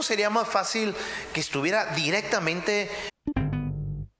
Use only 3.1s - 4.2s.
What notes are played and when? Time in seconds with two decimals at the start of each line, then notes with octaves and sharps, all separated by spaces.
3.27 D4
3.36 G#1 G2 D3 C4
3.53 B3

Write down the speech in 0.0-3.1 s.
sería más fácil que estuviera directamente